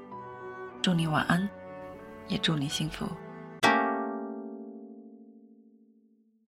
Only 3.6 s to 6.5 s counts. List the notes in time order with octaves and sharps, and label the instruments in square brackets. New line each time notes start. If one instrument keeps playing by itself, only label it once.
[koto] A3 A#3 C#4 G4 A#4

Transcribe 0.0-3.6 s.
祝你晚安，也祝你幸福。